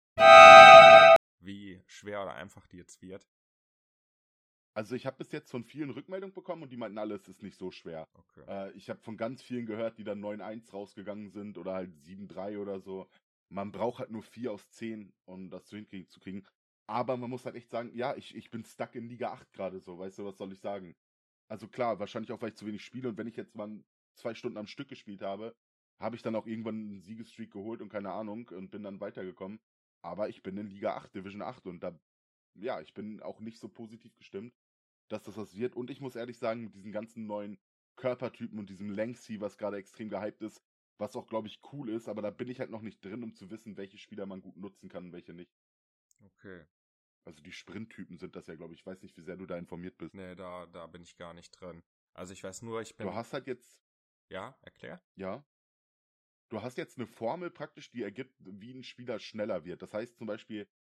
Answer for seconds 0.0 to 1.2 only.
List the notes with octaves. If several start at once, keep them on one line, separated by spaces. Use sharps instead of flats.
E5 F#5 G5 D#6 E6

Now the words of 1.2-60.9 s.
wie schwer oder einfach die jetzt wird. Also ich habe bis jetzt von vielen Rückmeldungen bekommen und die meinten alles ist nicht so schwer. Okay. Äh, ich habe von ganz vielen gehört, die dann 9-1 rausgegangen sind oder halt 7-3 oder so. Man braucht halt nur 4 aus 10, um das zu hinkriegen zu kriegen. Aber man muss halt echt sagen, ja, ich, ich bin stuck in Liga 8 gerade so, weißt du, was soll ich sagen? Also klar, wahrscheinlich auch, weil ich zu wenig spiele und wenn ich jetzt mal zwei Stunden am Stück gespielt habe, habe ich dann auch irgendwann einen Siegestreak geholt und keine Ahnung und bin dann weitergekommen. Aber ich bin in Liga 8, Division 8 und da, ja, ich bin auch nicht so positiv gestimmt, dass das was wird. Und ich muss ehrlich sagen, mit diesen ganzen neuen Körpertypen und diesem Lengthy, was gerade extrem gehypt ist, was auch, glaube ich, cool ist, aber da bin ich halt noch nicht drin, um zu wissen, welche Spieler man gut nutzen kann und welche nicht. Okay. Also die Sprinttypen sind das ja, glaube ich. Ich weiß nicht, wie sehr du da informiert bist. Nee, da, da bin ich gar nicht drin. Also ich weiß nur, ich bin. Du hast halt jetzt. Ja, erklär. Ja. Du hast jetzt eine Formel praktisch, die ergibt, wie ein Spieler schneller wird. Das heißt zum Beispiel,